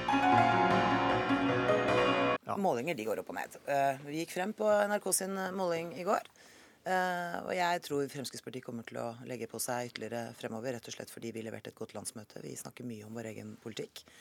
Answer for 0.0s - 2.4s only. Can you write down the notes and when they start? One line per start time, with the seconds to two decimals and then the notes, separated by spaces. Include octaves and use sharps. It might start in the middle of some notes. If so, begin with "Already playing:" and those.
Already playing: A#1
0.08 C#4 G#5
0.23 F#5
0.32 A#2
0.38 F5
0.52 F#3
0.71 A#1
0.90 C#4
1.09 B1
1.29 C#4
1.49 B2
1.68 G#3 D#5
1.88 B1
1.97 C#5
2.07 C#4